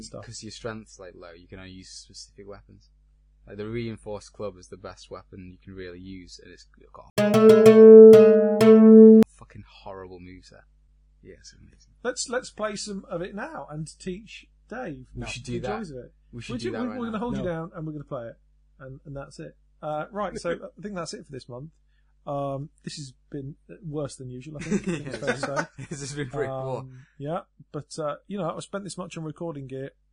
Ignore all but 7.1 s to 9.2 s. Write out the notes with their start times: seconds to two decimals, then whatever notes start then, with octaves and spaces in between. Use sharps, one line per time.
7.18 G#3
7.34 A3
7.49 G#3
7.66 A3
8.13 G#3
8.61 A3